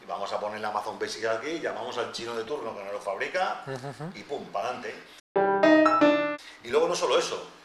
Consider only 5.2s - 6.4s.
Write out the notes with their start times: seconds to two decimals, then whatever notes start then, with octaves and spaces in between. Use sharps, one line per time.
5.36 G3
5.63 D#4
5.86 E6
6.01 D4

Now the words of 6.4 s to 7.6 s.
Y luego no solo eso,